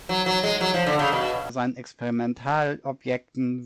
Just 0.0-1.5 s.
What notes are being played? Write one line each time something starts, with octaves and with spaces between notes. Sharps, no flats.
F#3
F#3
G#3
F#3
F3
D3
C#3
B2